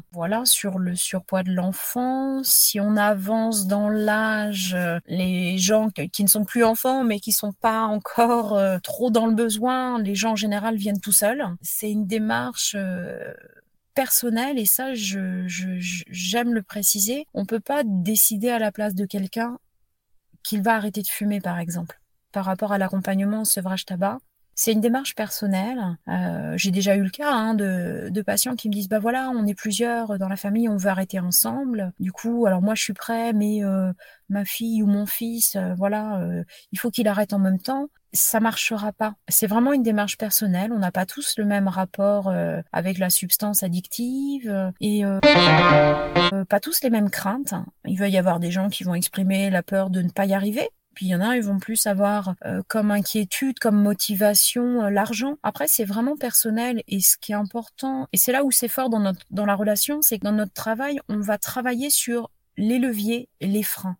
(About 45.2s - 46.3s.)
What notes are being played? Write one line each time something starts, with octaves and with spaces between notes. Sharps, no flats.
D4
F3
D#3
F3
D3
F3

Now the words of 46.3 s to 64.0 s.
pas tous les mêmes craintes. Il va y avoir des gens qui vont exprimer la peur de ne pas y arriver puis il y en a, ils vont plus avoir euh, comme inquiétude, comme motivation euh, l'argent. Après, c'est vraiment personnel et ce qui est important, et c'est là où c'est fort dans notre dans la relation, c'est que dans notre travail, on va travailler sur les leviers, les freins.